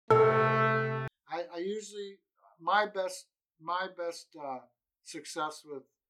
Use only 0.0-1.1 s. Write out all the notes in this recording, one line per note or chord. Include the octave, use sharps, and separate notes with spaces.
C3 A3 A4